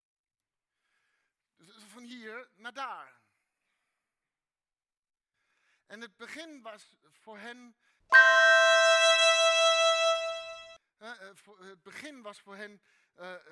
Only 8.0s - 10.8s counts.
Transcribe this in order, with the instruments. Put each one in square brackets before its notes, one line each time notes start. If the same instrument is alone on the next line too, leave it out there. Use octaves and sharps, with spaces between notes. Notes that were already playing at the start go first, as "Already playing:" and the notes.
[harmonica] E5 [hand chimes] C6 G6 A#6